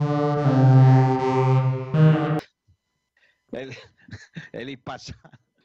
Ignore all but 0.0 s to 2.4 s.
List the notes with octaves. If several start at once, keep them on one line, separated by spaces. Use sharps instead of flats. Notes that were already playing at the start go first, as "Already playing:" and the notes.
Already playing: D3
D3
C3
C3
D#3
D3